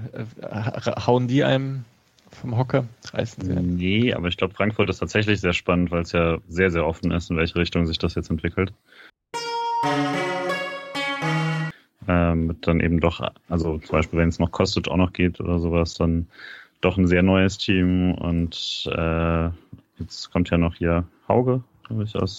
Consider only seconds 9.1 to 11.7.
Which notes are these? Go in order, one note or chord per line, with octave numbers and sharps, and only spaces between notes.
A#4
C#3
F3
C#5
C#4
D#3